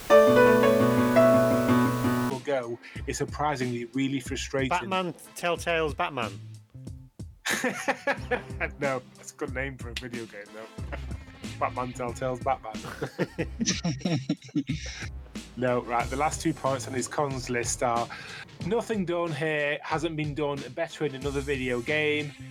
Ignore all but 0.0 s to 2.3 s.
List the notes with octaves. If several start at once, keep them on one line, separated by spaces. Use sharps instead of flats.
A3 D5
B2
B4
A3
A3 C#5
B2
B2
B2 E5
B2
B2
B2
B2
B2